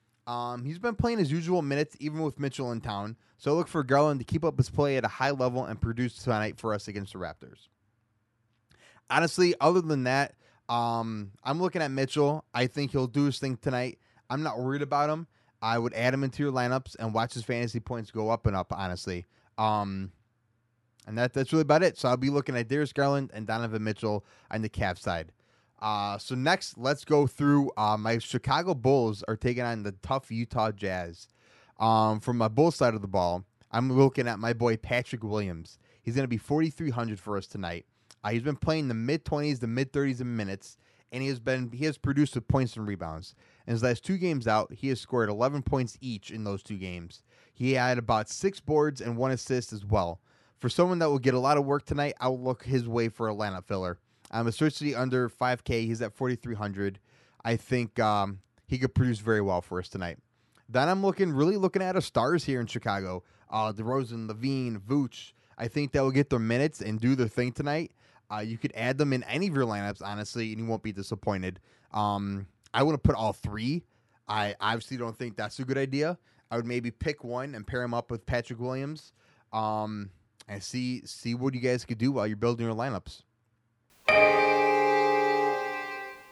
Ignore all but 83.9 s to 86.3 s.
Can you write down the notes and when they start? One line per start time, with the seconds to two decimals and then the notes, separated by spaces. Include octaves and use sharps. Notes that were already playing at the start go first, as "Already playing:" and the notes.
84.08 D3 G4 G#4 C5 D#5 D7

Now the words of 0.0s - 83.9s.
Um, he's been playing his usual minutes even with Mitchell in town. So look for Garland to keep up his play at a high level and produce tonight for us against the Raptors. Honestly, other than that, um, I'm looking at Mitchell. I think he'll do his thing tonight. I'm not worried about him. I would add him into your lineups and watch his fantasy points go up and up, honestly. Um, and that that's really about it. So I'll be looking at Darius Garland and Donovan Mitchell on the Cavs side. Uh, so next, let's go through. Uh, my Chicago Bulls are taking on the tough Utah Jazz. Um, from my Bulls side of the ball, I'm looking at my boy Patrick Williams. He's going to be 4,300 for us tonight. Uh, he's been playing the mid 20s, the mid 30s in minutes, and he has been he has produced with points and rebounds. In his last two games out, he has scored 11 points each in those two games. He had about six boards and one assist as well. For someone that will get a lot of work tonight, I will look his way for a lineup filler. Um, especially under 5K, he's at 4,300. I think um, he could produce very well for us tonight. Then I'm looking, really looking at our stars here in Chicago. Uh, DeRozan, LaVine, Vooch. I think they'll get their minutes and do their thing tonight. Uh, you could add them in any of your lineups, honestly, and you won't be disappointed. Um, I to put all three. I obviously don't think that's a good idea. I would maybe pick one and pair him up with Patrick Williams, um, and see see what you guys could do while you're building your lineups.